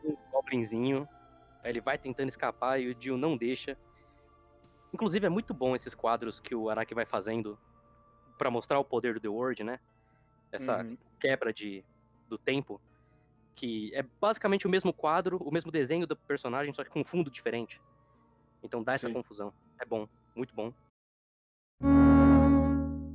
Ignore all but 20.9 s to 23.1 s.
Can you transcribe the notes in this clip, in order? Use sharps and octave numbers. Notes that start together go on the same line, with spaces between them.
D#2 C#4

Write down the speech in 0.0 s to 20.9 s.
Um, um goblinzinho. Aí ele vai tentando escapar e o Dio não deixa. Inclusive, é muito bom esses quadros que o Araki vai fazendo pra mostrar o poder do The World, né? Essa Uhum. quebra de, do tempo. Que é basicamente o mesmo quadro, o mesmo desenho do personagem, só que com um fundo diferente. Então dá essa Sim. confusão. É bom, muito bom.